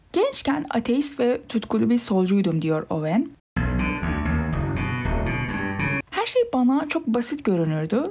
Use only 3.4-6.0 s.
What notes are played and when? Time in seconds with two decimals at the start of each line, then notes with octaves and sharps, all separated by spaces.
3.56 B1
3.79 D3
4.02 D2
4.25 D#2
4.52 F#1
4.76 B2
5.05 D1
5.26 B2
5.48 G2
5.79 C#3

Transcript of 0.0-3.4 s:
Gençken ateist ve tutkulu bir solcuydum diyor Owen.